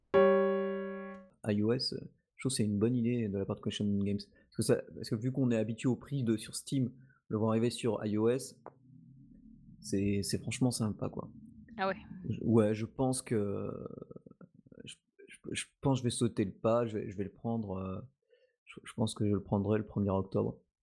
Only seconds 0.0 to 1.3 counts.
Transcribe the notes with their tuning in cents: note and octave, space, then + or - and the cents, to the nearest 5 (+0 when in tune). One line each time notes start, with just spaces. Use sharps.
G3 +0 C#5 +0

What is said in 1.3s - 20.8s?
iOS, je trouve que c'est une bonne idée de la part de Question Games. Parce que, ça, parce que vu qu'on est habitué au prix de sur Steam, le voir arriver sur iOS, c'est, franchement sympa quoi. Ah ouais. ouais, je pense que je, pense que je vais sauter le pas, je vais, le prendre. Euh, je, pense que je le prendrai le 1er octobre.